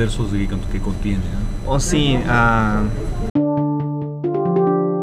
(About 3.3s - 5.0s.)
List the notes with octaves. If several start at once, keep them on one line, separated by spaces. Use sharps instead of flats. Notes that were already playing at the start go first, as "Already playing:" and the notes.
D3 D4
D3
D3
D3
D4 F4
G4
F3
G4
D4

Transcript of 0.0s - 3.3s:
versos que, contiene. Oh, sí. Ah,